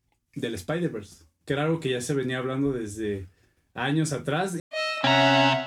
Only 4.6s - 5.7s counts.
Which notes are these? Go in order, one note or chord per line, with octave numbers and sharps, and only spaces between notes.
D#5 E6
C3 C4 C#4 E5 F#5 A#5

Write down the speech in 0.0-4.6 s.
del Spider-Verse. Que era algo que ya se venía hablando desde años atrás.